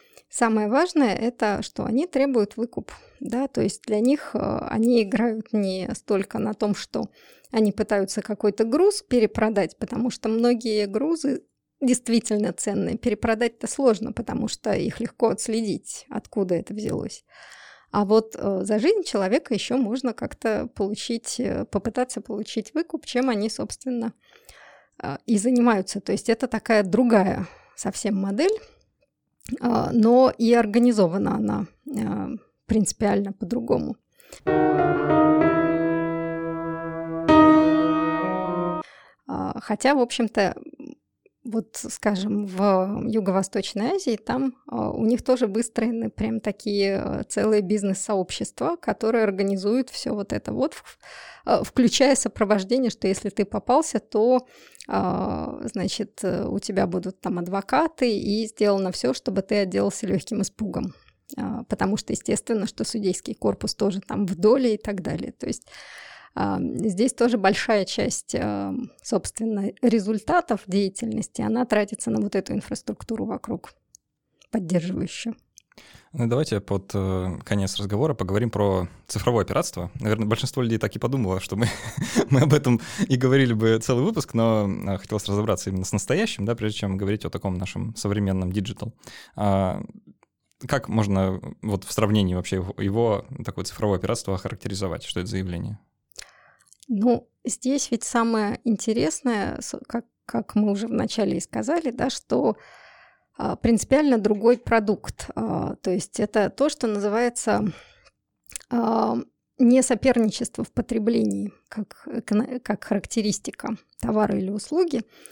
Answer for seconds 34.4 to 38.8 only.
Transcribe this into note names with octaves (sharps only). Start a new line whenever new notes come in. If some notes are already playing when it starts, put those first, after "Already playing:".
D#3 F#4
D3
F4
D3
D#4
D#3
E3 E4
D#4
F#3
F3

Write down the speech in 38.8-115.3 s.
Хотя, в общем-то, вот, скажем, в Юго-Восточной Азии, там а, у них тоже выстроены прям такие а, целые бизнес-сообщества, которые организуют все вот это вот, а, включая сопровождение, что если ты попался, то, значит, у тебя будут там адвокаты, и сделано все, чтобы ты отделался легким испугом. Потому что, естественно, что судейский корпус тоже там в доле и так далее. То есть Здесь тоже большая часть, собственно, результатов деятельности, она тратится на вот эту инфраструктуру вокруг, поддерживающую. Ну, давайте под э, конец разговора поговорим про цифровое пиратство. Наверное, большинство людей так и подумало, что мы, мы об этом и говорили бы целый выпуск, но э, хотелось разобраться именно с настоящим, да, прежде чем говорить о таком нашем современном digital. А, как можно вот в сравнении вообще его, его такое цифровое пиратство охарактеризовать? Что это за явление? Ну, здесь ведь самое интересное, как, как мы уже вначале и сказали, да, что принципиально другой продукт. А, то есть это то, что называется а, не соперничество в потреблении, как, как характеристика товара или услуги.